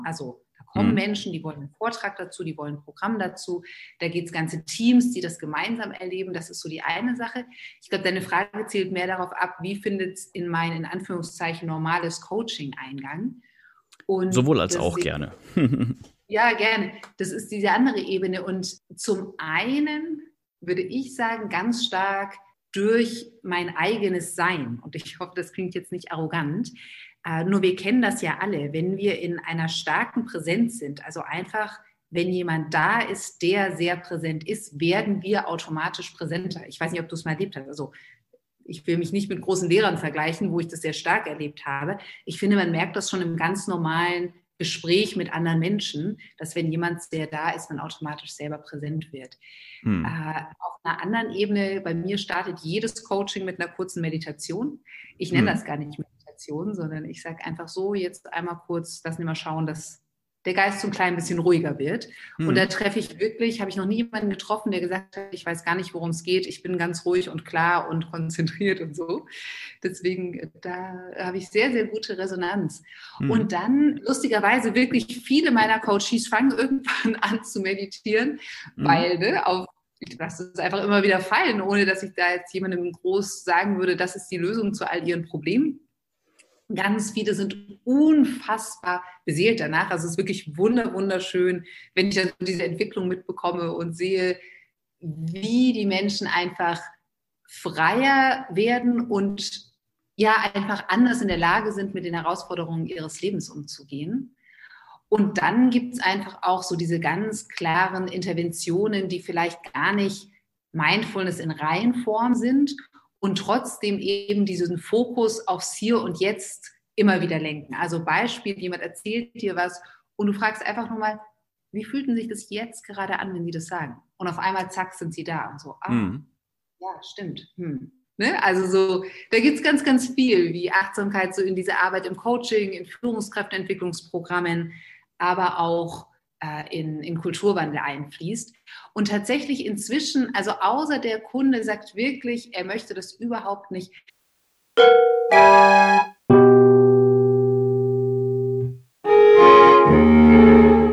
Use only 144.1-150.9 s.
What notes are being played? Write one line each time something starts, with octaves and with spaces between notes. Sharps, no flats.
A#4 B4 F#5
G3 E5 G#5 D7
B2 G4
G#4 A#4
C#4 F4
D#2 A#3
G#4 A4